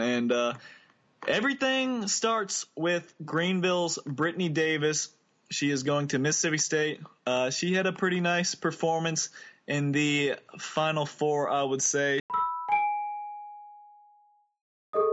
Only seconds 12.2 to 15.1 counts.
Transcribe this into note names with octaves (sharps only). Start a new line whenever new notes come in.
B5 E6
G#5 D7
G#4 A4 D#5 D#6